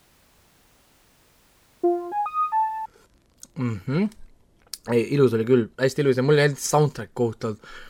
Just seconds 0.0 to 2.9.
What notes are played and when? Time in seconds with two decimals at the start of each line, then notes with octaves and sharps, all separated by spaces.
1.83 F4
2.12 G#5
2.26 D#6
2.52 A5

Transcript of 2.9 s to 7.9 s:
mm. -hmm. ei, ilus oli küll, hästi ilus ja mulle meeldis soundtrack kohutavalt.